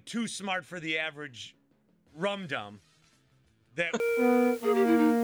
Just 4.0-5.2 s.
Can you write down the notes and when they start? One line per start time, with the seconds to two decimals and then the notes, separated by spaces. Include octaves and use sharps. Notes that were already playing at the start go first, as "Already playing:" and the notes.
Already playing: A#4
4.18 B3
4.63 A#3 G#4
4.75 G4
4.87 E4
4.98 D#4